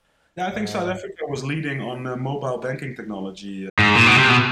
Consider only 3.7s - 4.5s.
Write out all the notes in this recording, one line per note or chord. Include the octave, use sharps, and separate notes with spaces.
G#2
A#2
B2
C3
B2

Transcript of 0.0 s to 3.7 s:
Yeah, I think uh, South Africa was leading on uh, mobile banking technology.